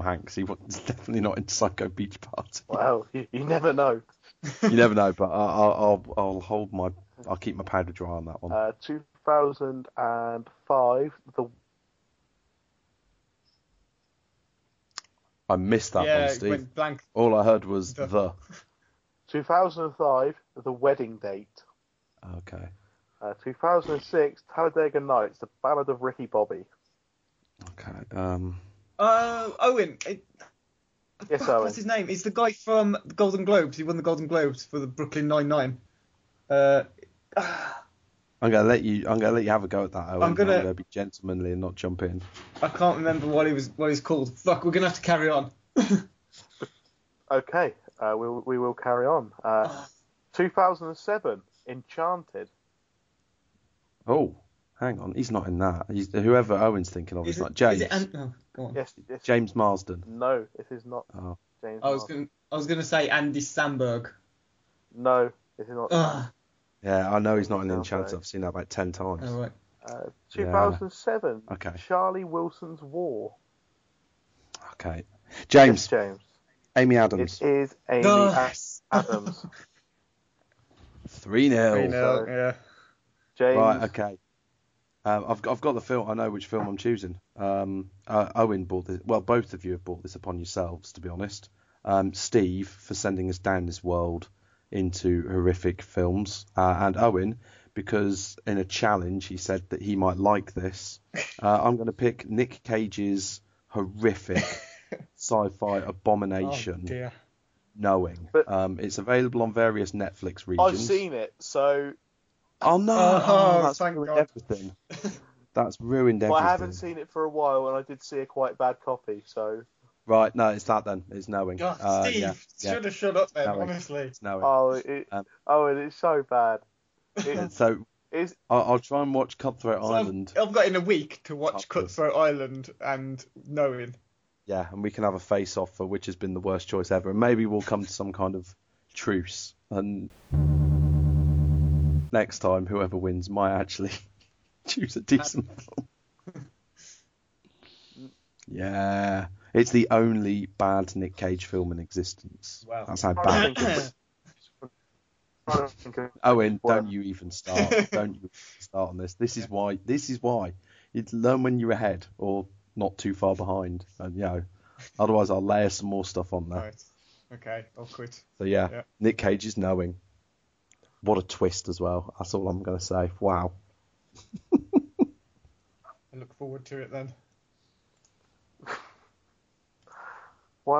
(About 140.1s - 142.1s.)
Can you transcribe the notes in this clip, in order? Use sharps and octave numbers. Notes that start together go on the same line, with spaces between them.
D#2 D3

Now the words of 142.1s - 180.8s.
next time, whoever wins might actually choose a decent film. Yeah, it's the only bad Nick Cage film in existence. Wow. That's how I bad. think it's- I don't think it- Owen, don't you even start. don't you start on this. This is why. This is why. You learn when you're ahead or not too far behind, and you know. Otherwise, I'll layer some more stuff on there. Right. Okay, I'll quit. So yeah, Yeah. Nick Cage is knowing. What a twist as well. That's all I'm going to say. Wow. I look forward to it then. Why